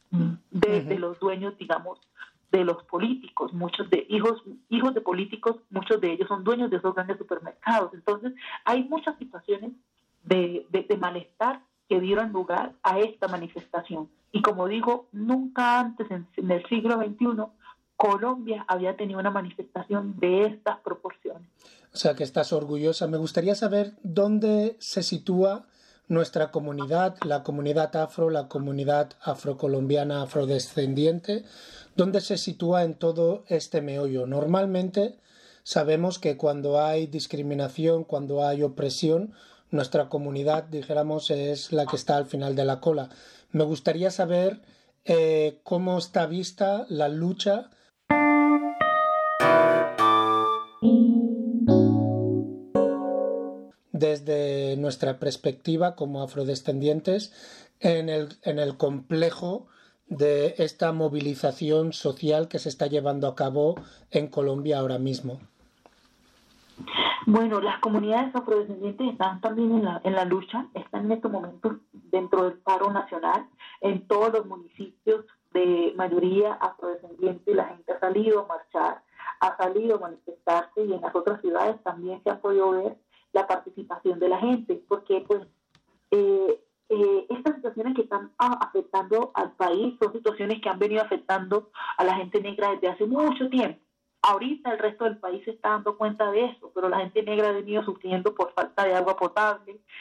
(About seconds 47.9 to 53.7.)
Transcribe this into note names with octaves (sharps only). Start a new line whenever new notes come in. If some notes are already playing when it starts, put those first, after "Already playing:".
D4 F5
D#5
B2 D#3 E3 D5
A2 D6
A3 A#3 C4
A2 C#4 D#4 F#4
G#3 C#4 A#4 C5 C#5 F#5